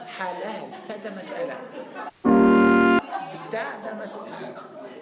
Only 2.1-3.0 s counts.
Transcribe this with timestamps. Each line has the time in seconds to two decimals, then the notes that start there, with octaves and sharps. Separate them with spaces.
2.25 G3 A#3 C#4 F4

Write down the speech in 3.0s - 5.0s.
Tak ada masalah.